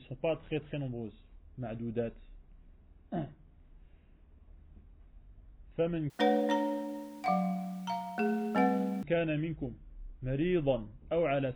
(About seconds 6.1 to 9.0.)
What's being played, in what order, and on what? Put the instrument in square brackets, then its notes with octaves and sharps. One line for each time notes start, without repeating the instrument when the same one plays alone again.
[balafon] A3 D4 B4 C#5 F#5
D4 C#5 A#5
F#3 F5 F#5
F5 A#5
A3 G#4
G3 C4 B4 F#5